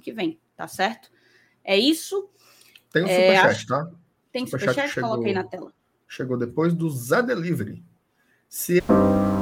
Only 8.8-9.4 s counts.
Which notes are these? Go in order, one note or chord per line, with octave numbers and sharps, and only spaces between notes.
G2 G3 C4 D#4 G4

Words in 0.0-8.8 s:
que vem, tá certo? É isso. Tem um é, superchat, acho... tá? Tem superchat, super chegou, coloquei na tela. Chegou depois do Zé Delivery. Se